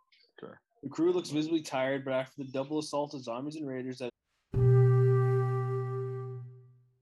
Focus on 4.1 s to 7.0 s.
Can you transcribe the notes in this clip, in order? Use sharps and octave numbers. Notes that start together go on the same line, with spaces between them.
B2 G4